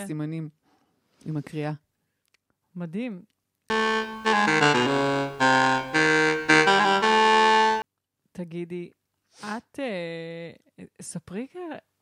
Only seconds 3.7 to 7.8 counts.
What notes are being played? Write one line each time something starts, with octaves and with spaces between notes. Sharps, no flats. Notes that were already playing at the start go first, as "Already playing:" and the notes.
Already playing: A3
A3
G#3
D#3
D3
B2
C#3
C3
D#3
D#3
G3
G#3
G3
A3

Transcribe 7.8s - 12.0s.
תגידי, את, אה, ספרי,